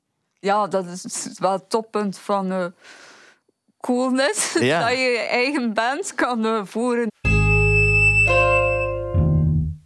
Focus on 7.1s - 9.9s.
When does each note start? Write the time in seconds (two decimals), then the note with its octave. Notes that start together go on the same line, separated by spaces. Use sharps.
7.25 G#1 G#4 E7
8.25 D4 F4 C5
9.14 F1 D#2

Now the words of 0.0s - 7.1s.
Ja, dat is wel het toppunt van eh, coolness. Ja. Dat je je eigen band kan eh, voeren